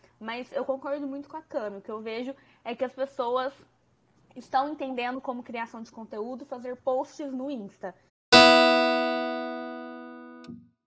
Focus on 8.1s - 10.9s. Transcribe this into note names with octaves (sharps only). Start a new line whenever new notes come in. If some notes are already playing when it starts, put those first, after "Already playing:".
B3 E4